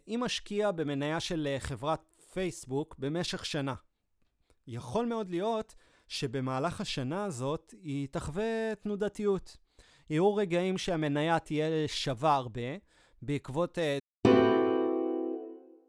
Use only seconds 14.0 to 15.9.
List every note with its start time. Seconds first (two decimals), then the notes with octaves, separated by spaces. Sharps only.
14.25 C4 E4 F#4 G4 A4 B4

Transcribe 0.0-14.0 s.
אם משקיע במניה של אה, חברת פייסבוק במשך שנה, יכול מאוד להיות שבמהלך השנה הזאת היא תחווה תנודתיות. יהיו רגעים שהמניה תהיה שווה הרבה, בעקבות אה,